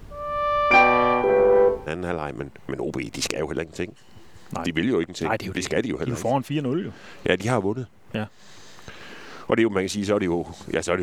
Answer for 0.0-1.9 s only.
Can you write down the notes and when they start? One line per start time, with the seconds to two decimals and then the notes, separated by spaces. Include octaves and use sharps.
0.13 D5
0.71 B2 G5 D7
1.24 C#2 A3 G4 B4